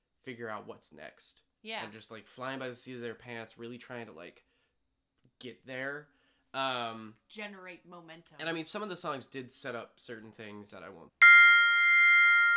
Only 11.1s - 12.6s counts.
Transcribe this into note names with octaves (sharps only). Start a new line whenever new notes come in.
F6 A#6 C7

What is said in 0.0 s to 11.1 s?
figure out what's next yeah and just like flying by the seat of their pants, really trying to like get there. Um, generate momentum. and I mean, some of the songs did set up certain things that I won't